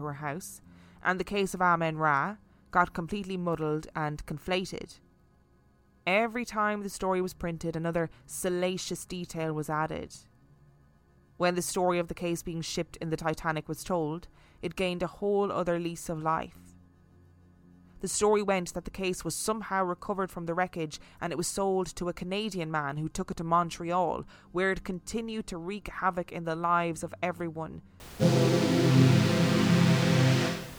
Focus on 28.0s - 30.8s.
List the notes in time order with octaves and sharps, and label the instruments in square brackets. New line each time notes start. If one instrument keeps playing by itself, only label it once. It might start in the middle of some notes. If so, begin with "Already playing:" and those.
[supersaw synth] G#2 C3 E3 F3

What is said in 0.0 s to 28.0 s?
her house, and the case of Amun Ra, got completely muddled and conflated. Every time the story was printed, another salacious detail was added. When the story of the case being shipped in the Titanic was told, it gained a whole other lease of life. The story went that the case was somehow recovered from the wreckage and it was sold to a Canadian man who took it to Montreal, where it continued to wreak havoc in the lives of everyone